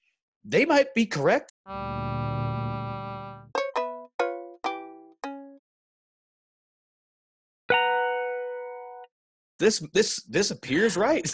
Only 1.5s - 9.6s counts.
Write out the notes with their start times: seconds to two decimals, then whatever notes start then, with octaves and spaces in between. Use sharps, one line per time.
1.68 D2 A#2 G3
3.55 C5 C#5
3.76 B3 B4 E5
4.19 F4 B4 C#5
4.64 E3 G4
5.24 C#4
7.70 B4 F#5 A#5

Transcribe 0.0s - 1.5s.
they might be correct.